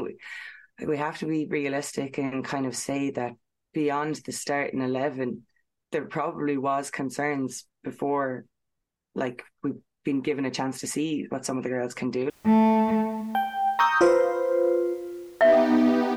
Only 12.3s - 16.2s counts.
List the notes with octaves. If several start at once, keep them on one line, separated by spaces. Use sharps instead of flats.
A3
G5
A#5 C#6 D#6 E6 G6
F4 B4 C5
B3 D#4 G4 E5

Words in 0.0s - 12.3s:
We, we have to be realistic and kind of say that beyond the start starting 11, there probably was concerns before, like we've been given a chance to see what some of the girls can do